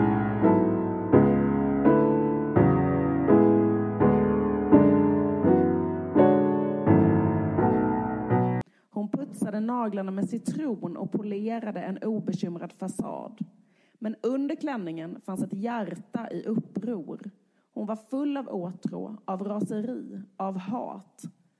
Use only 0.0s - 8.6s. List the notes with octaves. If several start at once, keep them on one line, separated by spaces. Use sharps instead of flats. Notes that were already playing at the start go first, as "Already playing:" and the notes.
Already playing: B1 A2 G#3 C#4 G#4
G#2 F#3 B3 E4 A4
C#2 C#3 G#3 B3
D3 A3 E4 B4
E2 C#3 F#3
A2 G#3 B3 E4 G#4
D2 D3 G#3 B3
F#2 D3 G#3 D4
F#2 E3 B3 F#4
D3 G#3 D4 F#4 C#5
G#1 F#2 E3 A3
B1 B2 A3
B2 F#3 B3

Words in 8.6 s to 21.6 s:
Hon putsade naglarna med citron och polerade en obekymrad fasad. Men under klänningen fanns ett hjärta i uppror. Hon var full av åtrå, av raseri, av hat.